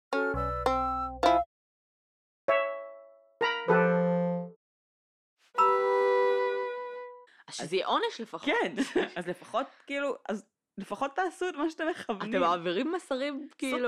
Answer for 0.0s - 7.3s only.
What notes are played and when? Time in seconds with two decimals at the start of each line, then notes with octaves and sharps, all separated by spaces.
0.13 C#4 F#4 A4 F6
0.34 B1 B4 D5 E6
0.66 C4 E6
1.23 F3 E4 F5 G#5 E6
2.48 C#5 E5
3.41 A#4 A#5 B5
3.68 F3 G4 A4 B4
5.58 G4 B4 A#5 B5 E6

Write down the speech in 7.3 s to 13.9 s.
אז שזה יהיה עונש לפחות. כן, אז לפחות כאילו, אז לפחות תעשו את מה שאתם מכוונים. אתם מעבירים מסרים כאילו...